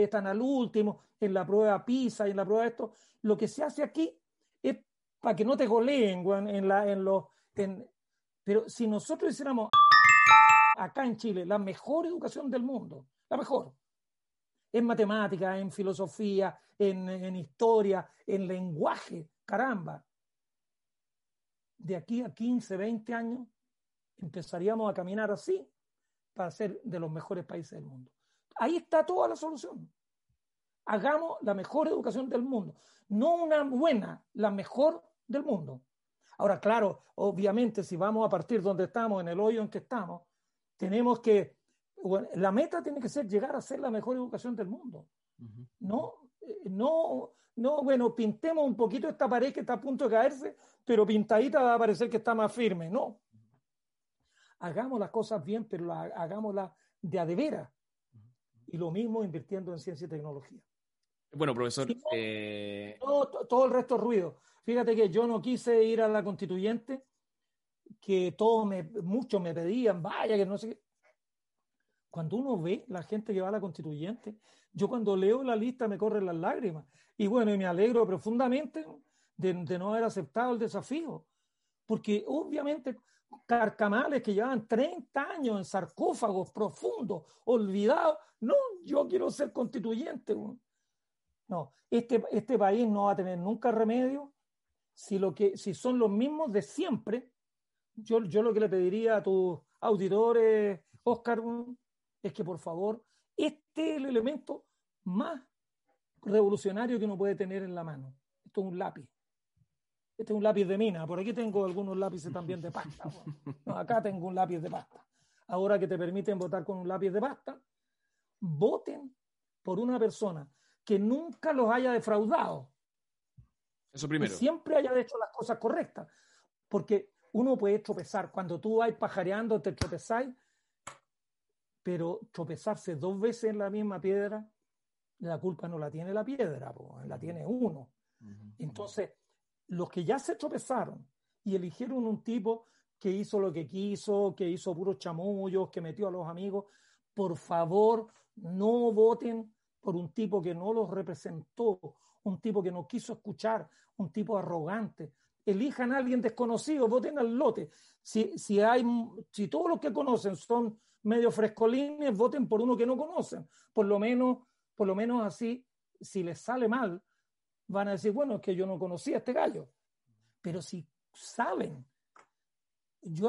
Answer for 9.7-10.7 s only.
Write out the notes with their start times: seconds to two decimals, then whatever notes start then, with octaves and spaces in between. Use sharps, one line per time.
9.73 D6
9.91 D#6 A6 A#6
10.04 C7 E7
10.27 A5 E6 D7
10.49 E7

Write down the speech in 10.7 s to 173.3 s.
acá en Chile la mejor educación del mundo, la mejor, en matemática, en filosofía, en historia, en lenguaje, caramba, de aquí a 15, 20 años, empezaríamos a caminar así para ser de los mejores países del mundo. Ahí está toda la solución. Hagamos la mejor educación del mundo, no una buena, la mejor del mundo. Ahora, claro, obviamente, si vamos a partir donde estamos, en el hoyo en que estamos, tenemos que, la meta tiene que ser llegar a ser la mejor educación del mundo. No no, no, bueno, pintemos un poquito esta pared que está a punto de caerse, pero pintadita va a parecer que está más firme. No. Hagamos las cosas bien, pero hagámoslas de a de veras. Y lo mismo invirtiendo en ciencia y tecnología. Bueno, profesor. Eh, todo, el resto es ruido. Fíjate que yo no quise ir a la constituyente, que todos me, muchos me pedían, vaya, que no sé qué. Cuando uno ve la gente que va a la constituyente, yo cuando leo la lista me corren las lágrimas. Y bueno, y me alegro profundamente de, no haber aceptado el desafío. Porque obviamente carcamales que llevan 30 años en sarcófagos profundos, olvidados, no, yo quiero ser constituyente. No, este, este país no va a tener nunca remedio si, lo que, si son los mismos de siempre. Yo, yo lo que le pediría a tus auditores, Oscar, es que por favor, este es el elemento más revolucionario que uno puede tener en la mano. Esto es un lápiz. Este es un lápiz de mina. Por aquí tengo algunos lápices también de pasta. acá tengo un lápiz de pasta. Ahora que te permiten votar con un lápiz de pasta, voten por una persona que nunca los haya defraudado. Eso primero. Que siempre haya hecho las cosas correctas. Porque uno puede tropezar. Cuando tú vas pajareando, te tropezáis pero tropezarse dos veces en la misma piedra, la culpa no la tiene la piedra, la tiene uno. Entonces, los que ya se tropezaron y eligieron un tipo que hizo lo que quiso, que hizo puros chamullos, que metió a los amigos, por favor, no voten por un tipo que no los representó, un tipo que no quiso escuchar, un tipo arrogante. Elijan a alguien desconocido, voten al lote. Si, si, hay, si todos los que conocen son medio frescolines, voten por uno que no conocen. Por lo menos, por lo menos así, si les sale mal, van a decir, bueno, es que yo no conocía a este gallo. Pero si saben, yo